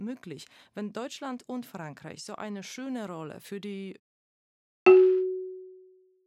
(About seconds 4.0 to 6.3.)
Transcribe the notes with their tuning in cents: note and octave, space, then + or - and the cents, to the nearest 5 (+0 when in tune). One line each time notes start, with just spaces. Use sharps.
F#4 +10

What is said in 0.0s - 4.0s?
möglich, wenn Deutschland und Frankreich so eine schöne Rolle für die